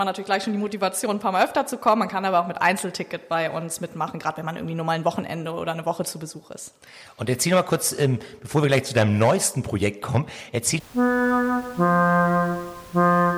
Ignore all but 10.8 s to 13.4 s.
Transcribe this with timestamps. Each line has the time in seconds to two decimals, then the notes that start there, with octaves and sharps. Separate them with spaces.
10.95 B3
11.77 F3
12.93 F3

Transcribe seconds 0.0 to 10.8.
man natürlich gleich schon die Motivation, ein paar Mal öfter zu kommen. Man kann aber auch mit Einzelticket bei uns mitmachen, gerade wenn man irgendwie nur mal ein Wochenende oder eine Woche zu Besuch ist. Und erzähl noch mal kurz, ähm, bevor wir gleich zu deinem neuesten Projekt kommen, erzähl